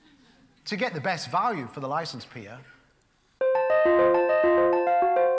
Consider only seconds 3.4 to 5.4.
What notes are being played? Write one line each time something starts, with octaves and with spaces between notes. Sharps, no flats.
C5
A5
D#5
F4
C5
A5
D#5
F4
C5
A5
F5
F#4
C5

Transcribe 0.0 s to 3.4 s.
to get the best value for the license payer,